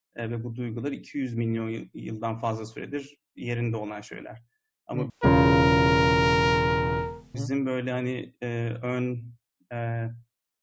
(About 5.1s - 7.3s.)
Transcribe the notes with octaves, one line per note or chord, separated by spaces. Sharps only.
E1 C#3 F4 A#4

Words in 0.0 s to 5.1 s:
e, ve bu duygular 200 milyon yıldan fazla süredir yerinde olan şeyler. Ama hı hı.